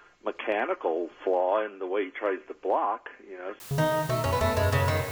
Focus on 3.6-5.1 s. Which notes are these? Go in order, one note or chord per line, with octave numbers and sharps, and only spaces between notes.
C#3
D#3 D#4
B2 A3
F#2 C#4
B3
E2 A3
F#2 G#3
C#3
D#3